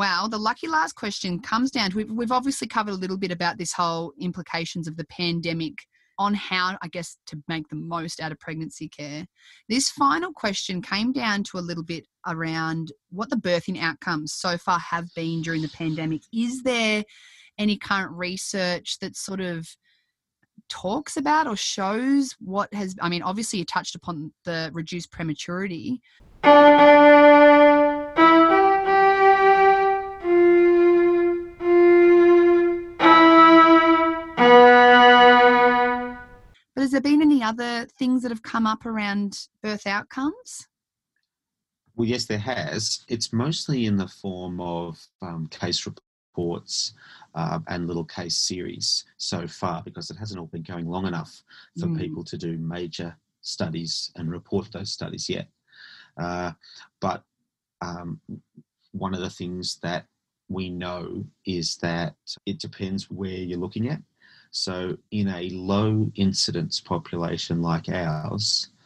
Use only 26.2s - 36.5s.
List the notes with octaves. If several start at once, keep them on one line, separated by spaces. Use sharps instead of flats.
D4
D4
E4
G4
G4
F4
F4
E4
B3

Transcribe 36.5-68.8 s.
but has there been any other things that have come up around birth outcomes? Well, yes, there has. It's mostly in the form of um, case reports uh, and little case series so far because it hasn't all been going long enough for Mm. people to do major studies and report those studies yet. Uh, but um, one of the things that we know is that it depends where you're looking at. So, in a low incidence population like ours,